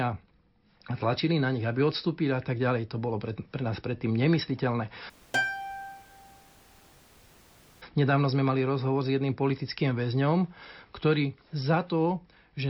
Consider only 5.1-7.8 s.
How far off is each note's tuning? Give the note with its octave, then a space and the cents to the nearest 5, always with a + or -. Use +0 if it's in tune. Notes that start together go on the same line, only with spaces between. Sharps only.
G5 +5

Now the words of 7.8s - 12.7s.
Nedávno sme mali rozhovor s jedným politickým väzňom, ktorý za to, že